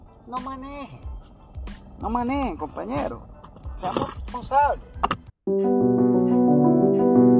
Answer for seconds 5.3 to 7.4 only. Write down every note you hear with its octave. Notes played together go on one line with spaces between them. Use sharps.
G3
B3
B2
B2
F#3
B3
D3
E4
G3
B3
B2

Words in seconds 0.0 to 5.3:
no manejen. No manejen, compañeros. Seamos responsables.